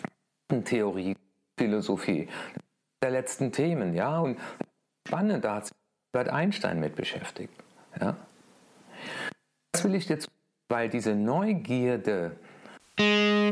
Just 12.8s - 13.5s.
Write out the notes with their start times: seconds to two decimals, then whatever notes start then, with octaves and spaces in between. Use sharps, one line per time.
12.99 G#3